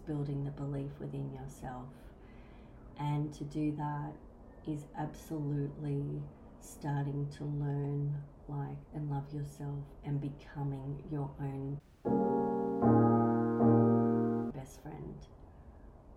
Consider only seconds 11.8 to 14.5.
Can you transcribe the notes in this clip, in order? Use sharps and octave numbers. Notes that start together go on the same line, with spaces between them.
C#3 G3 A#3 C#4 G#4
A#2 A#3 D#4 G#4
A#2 A#3 D#4 G4